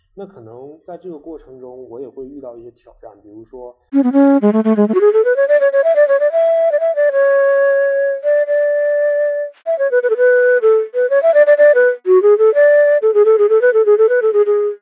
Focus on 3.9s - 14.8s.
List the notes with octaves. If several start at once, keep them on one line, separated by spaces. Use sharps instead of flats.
C#4
B3
C#4
G#3
A3
A3
G#3
A3
F#4
G#4
A4
B4
C#5
D5
C#5
C#5
E5
D5
C#5
D5
E5
D5
E5
D5
C#5
D5
D5
E5
C#5
B4
B4
A4
B4
A4
B4
C#5
E5
D5
D5
D5
B4
F#4
G#4
A4
D5
A4
G#4
A4
G#4
A4
B4
A4
G#4
A4
B4
A4
G#4
G#4